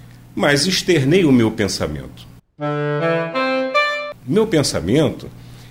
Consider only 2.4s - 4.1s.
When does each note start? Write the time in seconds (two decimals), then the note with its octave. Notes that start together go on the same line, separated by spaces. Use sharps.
2.61 D3
2.99 E3
3.34 C4
3.75 D5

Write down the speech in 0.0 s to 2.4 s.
Mas externei o meu pensamento.